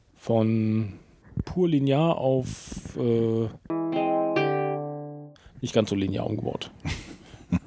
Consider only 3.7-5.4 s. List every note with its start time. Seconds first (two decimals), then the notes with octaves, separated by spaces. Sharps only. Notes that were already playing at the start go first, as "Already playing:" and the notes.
Already playing: E3 G#3
3.92 G#3 C4
4.36 D3 G4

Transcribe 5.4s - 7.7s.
nicht ganz so linear umgebaut.